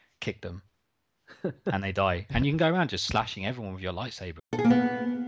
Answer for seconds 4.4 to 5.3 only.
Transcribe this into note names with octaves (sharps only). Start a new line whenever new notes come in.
A4
G#4
A#3
B3